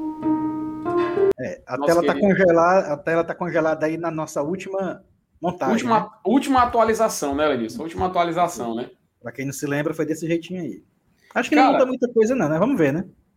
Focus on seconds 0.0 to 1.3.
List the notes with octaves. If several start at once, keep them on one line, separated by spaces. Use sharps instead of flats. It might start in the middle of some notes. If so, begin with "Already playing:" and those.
Already playing: D#4
D#4
F4
G4